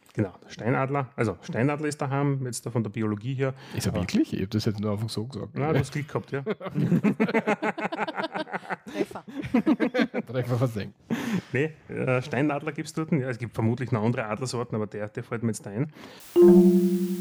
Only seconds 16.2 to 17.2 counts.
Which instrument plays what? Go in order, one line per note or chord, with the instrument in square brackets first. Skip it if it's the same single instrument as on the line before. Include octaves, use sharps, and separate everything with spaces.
[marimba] F4
G3
F#3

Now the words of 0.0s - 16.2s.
Genau, der Steinadler. Also Steinadler ist daheim, jetzt da von der Biologie her. Ist er Aber- wirklich? Ich habe das jetzt nur einfach so gesagt. Na, du hast Glück gehabt, ja. Treffer. Treffer versenkt. Nee, äh, Steinadler gibt es dort. Ja, es gibt vermutlich noch andere Adlersorten, aber der, der fällt mir jetzt ein.